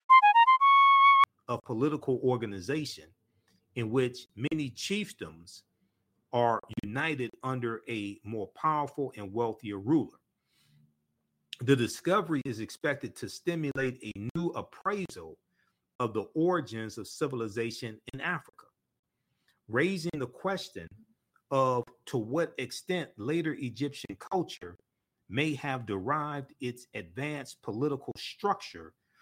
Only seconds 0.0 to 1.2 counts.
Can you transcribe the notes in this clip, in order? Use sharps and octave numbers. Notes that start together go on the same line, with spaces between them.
C6
G#5
A#5
C6
C#6